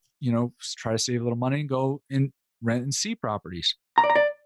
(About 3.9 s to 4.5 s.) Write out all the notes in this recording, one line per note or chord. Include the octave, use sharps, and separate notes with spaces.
A#5
D5
A#5
D5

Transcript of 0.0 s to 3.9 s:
you know, try to save a little money and go and rent and C properties.